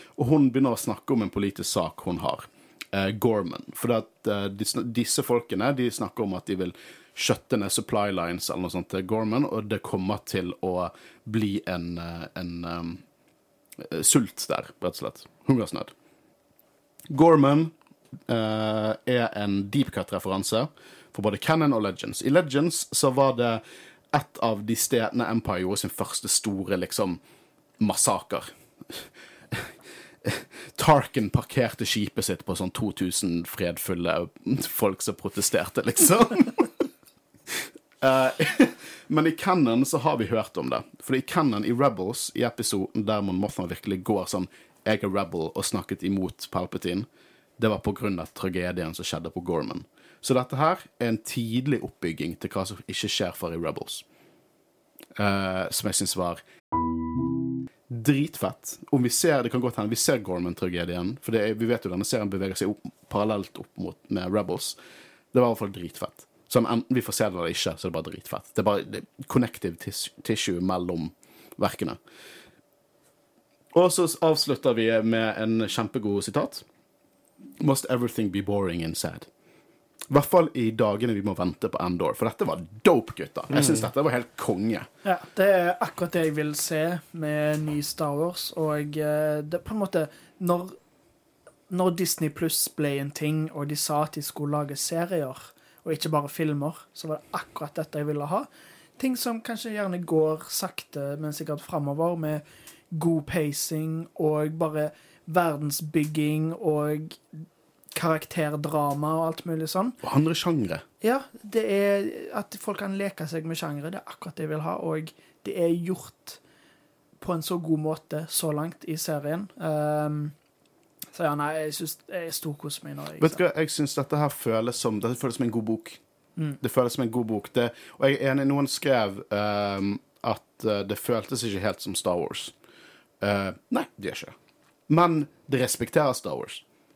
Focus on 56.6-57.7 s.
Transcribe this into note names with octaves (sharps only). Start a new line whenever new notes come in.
E2 B5
C3 E3